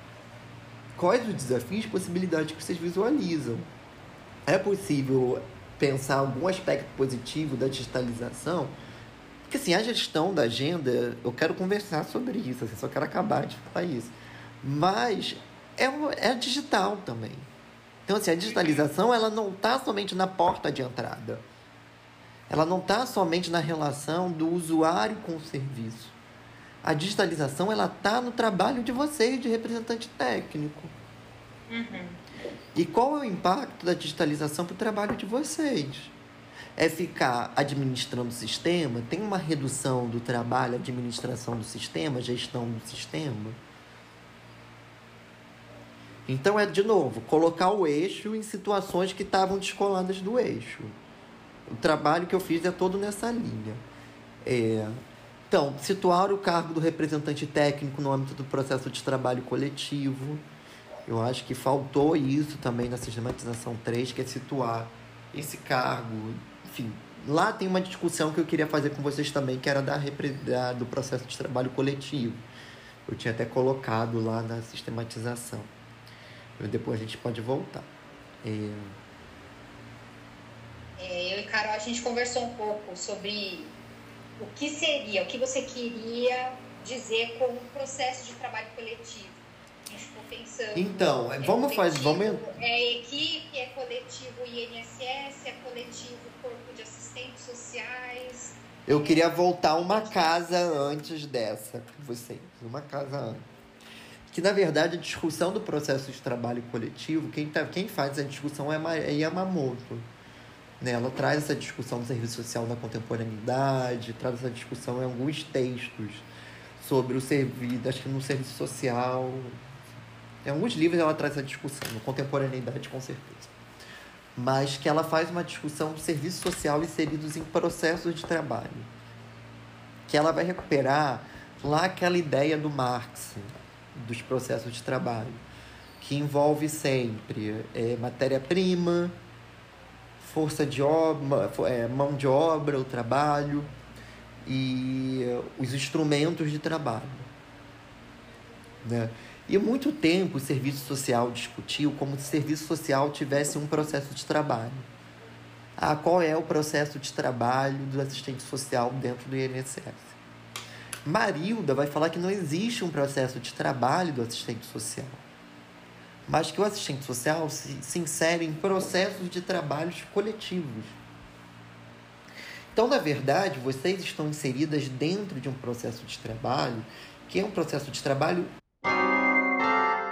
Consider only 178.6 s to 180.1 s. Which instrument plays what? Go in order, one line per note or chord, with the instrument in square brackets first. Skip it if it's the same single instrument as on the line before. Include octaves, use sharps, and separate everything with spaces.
[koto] G3 C#5 G#5 [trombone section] C4 F#4 [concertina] D#4 G4 [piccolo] C7
[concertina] G4 A4 A#5 [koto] C5 F5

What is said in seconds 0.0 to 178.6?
Quais os desafios e possibilidades que vocês visualizam? É possível pensar algum aspecto positivo da digitalização, porque assim, a gestão da agenda, eu quero conversar sobre isso, assim, só quero acabar de falar isso. Mas é, é digital também. Então, assim, a digitalização ela não está somente na porta de entrada. Ela não está somente na relação do usuário com o serviço. A digitalização ela está no trabalho de vocês, de representante técnico. Uhum. E qual é o impacto da digitalização para o trabalho de vocês? É ficar administrando o sistema? Tem uma redução do trabalho, administração do sistema, gestão do sistema? Então é de novo, colocar o eixo em situações que estavam descoladas do eixo. O trabalho que eu fiz é todo nessa linha. É, então, situar o cargo do representante técnico no âmbito do processo de trabalho coletivo eu acho que faltou isso também na sistematização 3, que é situar esse cargo. Enfim, lá tem uma discussão que eu queria fazer com vocês também, que era da, da do processo de trabalho coletivo. Eu tinha até colocado lá na sistematização. Depois a gente pode voltar. É... É, eu e Carol, a gente conversou um pouco sobre o que seria, o que você queria dizer com o processo de trabalho coletivo pensando. Então, é vamos fazer. Vamos... É equipe, é coletivo INSS, é coletivo Corpo de Assistentes Sociais. Eu queria voltar uma casa antes dessa com vocês. Uma casa antes. Que na verdade a discussão do processo de trabalho coletivo, quem, tá, quem faz a discussão é, Yamamoto. Né? Ela traz essa discussão do serviço social na contemporaneidade, traz essa discussão em alguns textos sobre o serviço, acho que no serviço social, em alguns livros ela traz essa discussão, no Contemporaneidade, com certeza. Mas que ela faz uma discussão do serviço social inseridos em processos de trabalho. Que ela vai recuperar lá aquela ideia do Marx, dos processos de trabalho, que envolve sempre é, matéria-prima, força de obra, é, mão de obra, o trabalho e os instrumentos de trabalho. Né? E muito tempo o serviço social discutiu como se o serviço social tivesse um processo de trabalho. Ah, qual é o processo de trabalho do assistente social dentro do INSS? Marilda vai falar que não existe um processo de trabalho do assistente social, mas que o assistente social se, se insere em processos de trabalhos coletivos. Então, na verdade, vocês estão inseridas dentro de um processo de trabalho que é um processo de trabalho